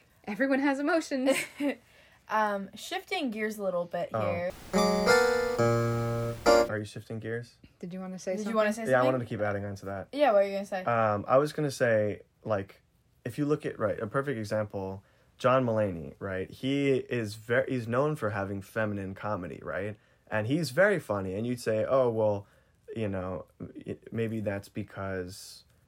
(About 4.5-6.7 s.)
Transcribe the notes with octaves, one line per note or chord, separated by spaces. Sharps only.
F#3 G#3 D6
A#3 B3 F5 F#5 G#5 A5
A#2
A#3 C#4 D4 F4